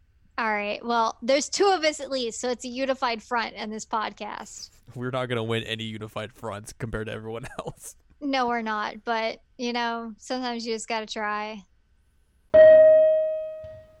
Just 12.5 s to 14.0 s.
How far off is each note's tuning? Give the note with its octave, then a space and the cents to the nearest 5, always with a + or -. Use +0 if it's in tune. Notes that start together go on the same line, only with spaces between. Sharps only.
D#5 +15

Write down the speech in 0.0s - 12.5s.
All right. Well, there's two of us at least, so it's a unified front in this podcast. We're not gonna win any unified fronts compared to everyone else. No, we're not. But you know, sometimes you just gotta try.